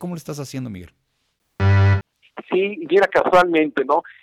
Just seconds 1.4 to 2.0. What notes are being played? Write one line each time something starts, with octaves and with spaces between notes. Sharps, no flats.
G2